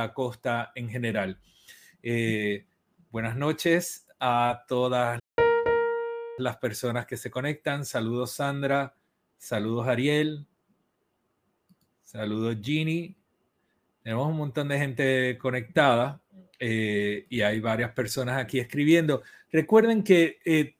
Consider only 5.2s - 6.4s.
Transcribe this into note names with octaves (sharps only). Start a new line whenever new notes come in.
A#4
A#4